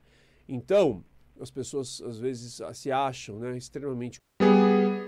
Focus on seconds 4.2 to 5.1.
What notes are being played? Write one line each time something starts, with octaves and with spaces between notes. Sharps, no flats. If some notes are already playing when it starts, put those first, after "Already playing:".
G3 B3 G#4